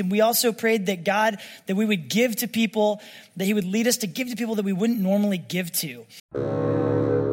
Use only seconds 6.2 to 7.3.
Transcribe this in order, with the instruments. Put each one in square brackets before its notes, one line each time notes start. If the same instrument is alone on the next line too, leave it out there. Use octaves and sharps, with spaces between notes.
[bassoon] C#2 [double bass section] A2 D#3